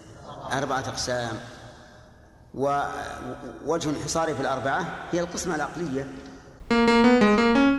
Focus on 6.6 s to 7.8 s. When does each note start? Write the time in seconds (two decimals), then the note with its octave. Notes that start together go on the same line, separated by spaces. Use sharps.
6.71 A#3
6.87 A#3
7.04 B3
7.21 G#3
7.38 A#3
7.55 C#4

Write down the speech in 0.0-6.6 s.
أربعة أقسام. ووجه انحصاره في الأربعة هي القسمة العقلية.